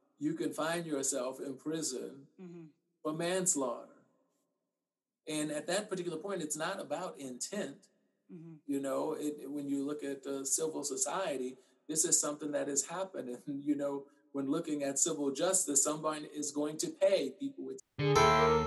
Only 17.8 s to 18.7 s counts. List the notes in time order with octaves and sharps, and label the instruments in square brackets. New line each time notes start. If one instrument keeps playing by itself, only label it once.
[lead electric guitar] D3 [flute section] G#4
[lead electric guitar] D#2 [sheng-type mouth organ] E4 G5 C6 [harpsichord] A4
[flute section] A#4 D6